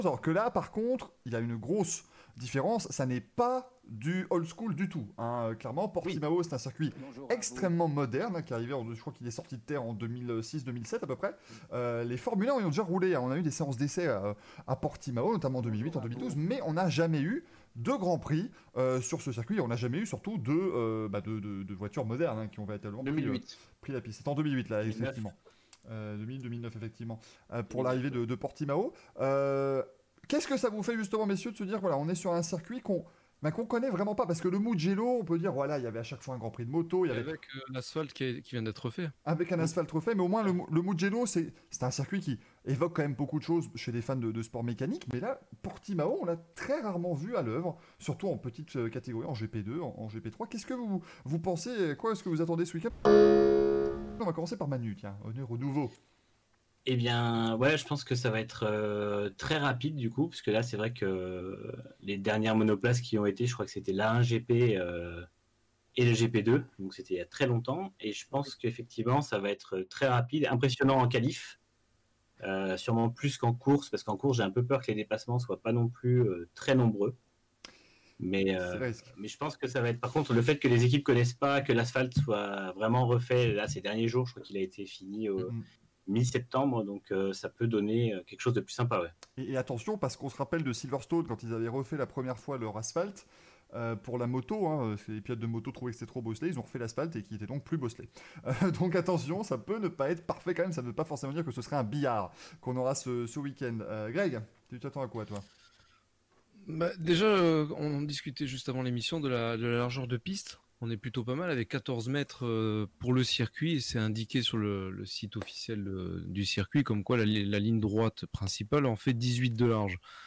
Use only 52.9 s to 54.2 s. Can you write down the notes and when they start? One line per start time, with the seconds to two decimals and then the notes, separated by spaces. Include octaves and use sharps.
53.05 C#2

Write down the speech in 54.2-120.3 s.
On va commencer par Manu, tiens, honneur au nouveau. Eh bien, ouais, je pense que ça va être euh, très rapide du coup, parce que là, c'est vrai que les dernières monoplaces qui ont été, je crois que c'était l'A1 GP euh, et le GP2, donc c'était il y a très longtemps, et je pense qu'effectivement, ça va être très rapide, impressionnant en qualif, euh, sûrement plus qu'en course, parce qu'en course, j'ai un peu peur que les dépassements soient pas non plus euh, très nombreux. Mais, euh, mais je pense que ça va être, par contre, le fait que les équipes connaissent pas, que l'asphalte soit vraiment refait, là, ces derniers jours, je crois qu'il a été fini au Mhm. Mi-septembre, donc euh, ça peut donner euh, quelque chose de plus sympa, ouais. Et, et attention, parce qu'on se rappelle de Silverstone quand ils avaient refait la première fois leur asphalte. euh, pour la moto, hein, les pilotes de moto trouvaient que c'était trop bosselé, ils ont refait l'asphalte et qui était donc plus bosselé. Euh, donc attention, ça peut ne pas être parfait quand même, ça ne veut pas forcément dire que ce serait un billard qu'on aura ce, ce week-end. Euh, Greg, tu t'attends à quoi toi? Bah, déjà, euh, on discutait juste avant l'émission de la, de la largeur de piste. On est plutôt pas mal avec 14 mètres euh, pour le circuit. C'est indiqué sur le, site officiel euh, du circuit comme quoi la, li- la ligne droite principale en fait 18 de large.